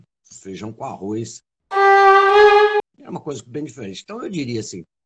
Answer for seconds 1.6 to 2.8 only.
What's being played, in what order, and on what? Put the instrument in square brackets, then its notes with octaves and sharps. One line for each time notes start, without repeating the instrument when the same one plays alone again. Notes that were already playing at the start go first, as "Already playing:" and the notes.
[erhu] G4
G#4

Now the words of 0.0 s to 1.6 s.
feijão com arroz.